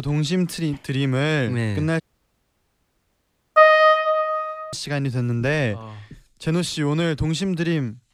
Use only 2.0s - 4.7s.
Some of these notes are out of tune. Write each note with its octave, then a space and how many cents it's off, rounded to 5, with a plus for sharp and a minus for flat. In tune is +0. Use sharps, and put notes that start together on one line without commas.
D#5 +5
D#5 +5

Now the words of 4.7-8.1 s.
시간이 됐는데 아, 제노 씨 오늘 동심 DREAM